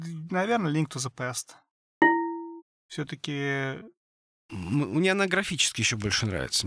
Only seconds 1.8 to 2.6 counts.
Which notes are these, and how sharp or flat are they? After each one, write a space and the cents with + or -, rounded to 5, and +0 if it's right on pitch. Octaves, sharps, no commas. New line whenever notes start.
E4 +25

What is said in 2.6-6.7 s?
Все-таки мне она графически еще больше нравится.